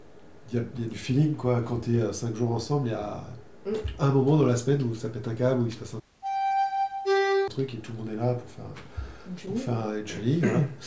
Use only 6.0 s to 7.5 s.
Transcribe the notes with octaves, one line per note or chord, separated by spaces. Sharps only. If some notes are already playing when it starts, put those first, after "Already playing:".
G5
G4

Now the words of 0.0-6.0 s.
il y, a, y, a du feeling, quoi. Quand tu es 5 jours ensemble, il y a un moment dans la semaine où ça pète un câble, où il se passe un